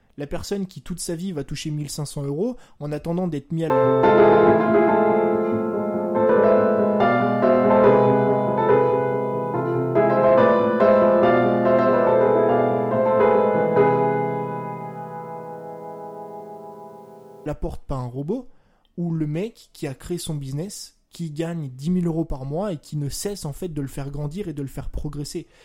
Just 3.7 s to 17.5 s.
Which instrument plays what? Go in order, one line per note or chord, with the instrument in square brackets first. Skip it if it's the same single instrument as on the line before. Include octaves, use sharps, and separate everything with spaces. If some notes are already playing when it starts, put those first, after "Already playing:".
Already playing: [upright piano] C3 A4 C5
C3
G#3 F4 A4
E4 G#4
E3
F4
A2 E4
F4
A2
E4 G#4
G#3 F4 A4
F3
A2
A2
G#3
F3
A2 A4 C5
B4 D5
G#3
C5 E5
A2
G#3
B2 D5 F5
G#3
B2 C5 E5
G#3
A4 C5
C3 G#4 B4
C3
G#3
F3
A4
C3 G#4 B4
C3
G#3
E3
C3 F4 A4
C3
G#3 E4 G#4
C5 E5
F3
C5 E5
A2 B4 D5
A2
G#3 C5 E5
F3
B2 D5 F5
G#3
B2 C5 E5
C5 E5
G#3
B4 D5
B2 A4 C5
G#4 B4
G#3
E4 G#4
B2 D5 F5
G#3
A2 C5 E5
A4 C5
A2
G#4 B4
G#3
E3
C3 G#4 B4